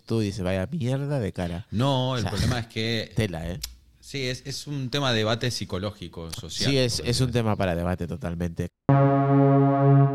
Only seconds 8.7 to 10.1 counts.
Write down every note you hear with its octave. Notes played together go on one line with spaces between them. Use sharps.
C#3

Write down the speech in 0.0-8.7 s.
tú y dices, vaya mierda de cara. No, el O sea, problema es que. Tela, ¿eh? Sí, es, es un tema de debate psicológico, social. Sí, es, es un tema para debate totalmente.